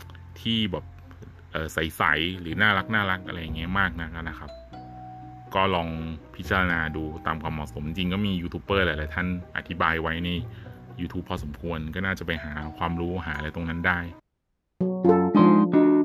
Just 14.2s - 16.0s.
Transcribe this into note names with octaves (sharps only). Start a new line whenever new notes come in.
F#3
F#2 F4 A4
F3 G#3 D4 D#4 C6
D4 D#4 F#4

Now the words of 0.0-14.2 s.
ที่แบบใสๆหรือน่ารักน่ารักอะไรเงี้ยมากนักนะครับก็ลองพิจารณาดูตามความเหมาะสมจริงก็มียูทูบเบอร์หลายๆท่านอธิบายไว้ใน YouTube พอสมควรก็น่าจะไปหาความรู้หาอะไรตรงนั้นได้